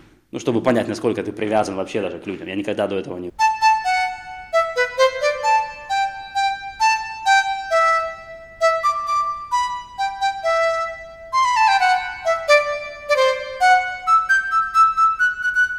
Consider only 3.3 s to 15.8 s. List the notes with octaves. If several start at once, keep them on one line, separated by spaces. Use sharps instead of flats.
A5
A5
F#5
E5
B4
C5
D5
A5
G5
G5
A5
G5
E5
E5
D6
D6
B5
G5
G5
E5
C6
B5
A5
G5
F#5
E5
D5
D5
C5
F#5
E6
G6
E6
E6
E6
F#6
F#6
F#6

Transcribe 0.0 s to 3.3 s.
ну, чтобы понять, насколько ты привязан вообще даже к людям, я никогда до этого не